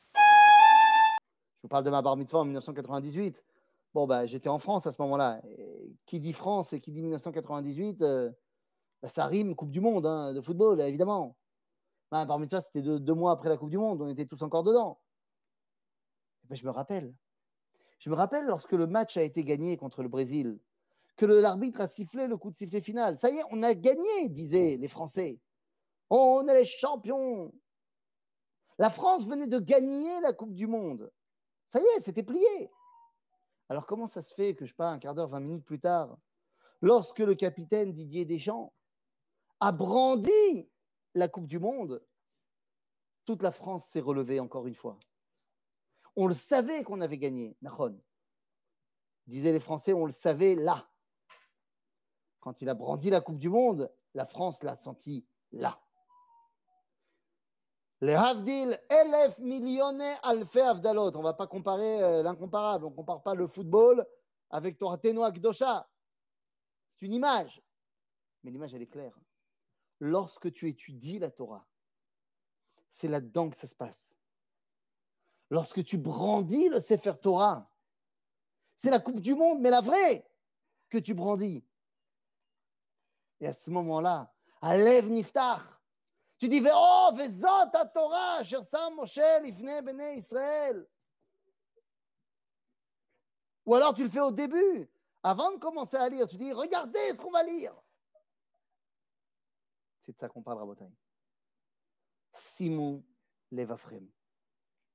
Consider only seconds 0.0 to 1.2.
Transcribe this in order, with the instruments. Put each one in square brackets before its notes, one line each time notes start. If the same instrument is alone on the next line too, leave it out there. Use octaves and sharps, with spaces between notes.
[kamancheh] G#5
A5